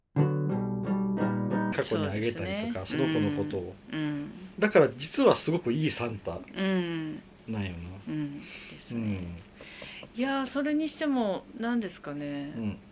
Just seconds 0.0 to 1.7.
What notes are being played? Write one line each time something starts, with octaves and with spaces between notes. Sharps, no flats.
D3 F#3 B3
B1 B2 G3
B1 B2 G3
A#2 G3 B3 D#4
A#2 G3 B3 D#4